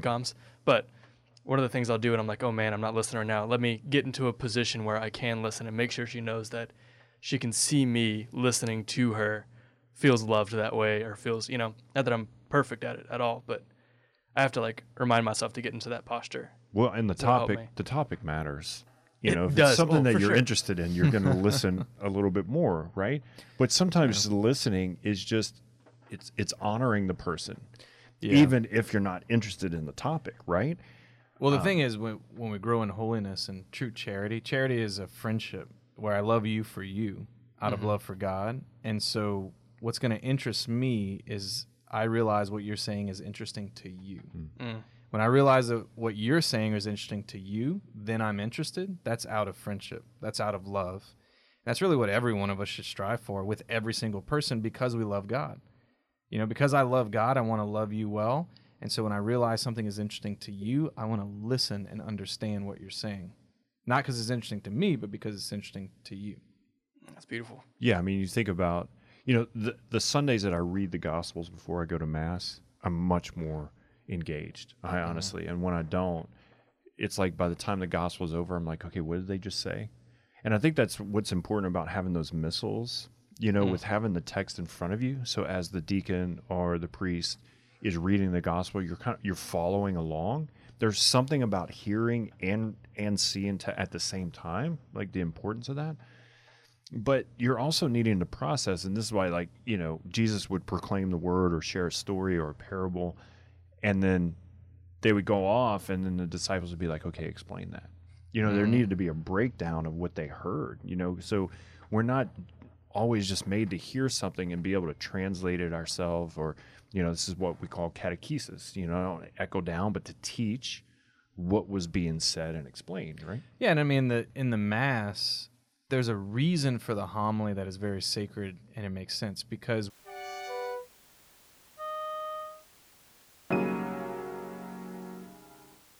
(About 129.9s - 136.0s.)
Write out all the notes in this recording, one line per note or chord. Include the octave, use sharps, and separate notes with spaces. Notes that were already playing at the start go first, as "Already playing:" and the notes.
G4 D5 F#5
B4
D#5
B1 C#3 F#3 G3 A#3 D#7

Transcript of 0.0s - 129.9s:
sitcoms. But one of the things I'll do, and I'm like, oh man, I'm not listening right now. Let me get into a position where I can listen and make sure she knows that she can see me listening to her, feels loved that way, or feels, you know, not that I'm perfect at it at all, but I have to like remind myself to get into that posture. Well, and the That'll topic the topic matters. You It know, if does. it's something Oh, that you're sure. interested in, you're going to listen a little bit more, right? But sometimes just listening is just it's it's honoring the person, Yeah. even if you're not interested in the topic, right? Well, the um, thing is, when, when we grow in holiness and true charity, charity is a friendship where I love you for you out of mm-hmm. love for God. And so, what's going to interest me is I realize what you're saying is interesting to you. Mm. Mm. When I realize that what you're saying is interesting to you, then I'm interested. That's out of friendship, that's out of love. That's really what every one of us should strive for with every single person because we love God. You know, because I love God, I want to love you well. And so when I realize something is interesting to you, I want to listen and understand what you're saying. Not because it's interesting to me, but because it's interesting to you. That's beautiful. Yeah, I mean, you think about, you know, the the Sundays that I read the Gospels before I go to Mass, I'm much more engaged. I mm-hmm. honestly, and when I don't, it's like by the time the Gospel is over, I'm like, okay, what did they just say? And I think that's what's important about having those missals. You know, mm-hmm. with having the text in front of you, so as the deacon or the priest is reading the gospel, you're kind of you're following along. There's something about hearing and and seeing to, at the same time, like the importance of that but you're also needing to process and this is why like you know jesus would proclaim the word or share a story or a parable and then they would go off and then the disciples would be like okay explain that. You know there mm-hmm. needed to be a breakdown of what they heard you know? So we're not always just made to hear something and be able to translate it ourselves or you know this is what we call catechesis you know? Echo down but to teach what was being said and explained right? Yeah, and I mean the in the mass, there's a reason for the homily that is very sacred and it makes sense because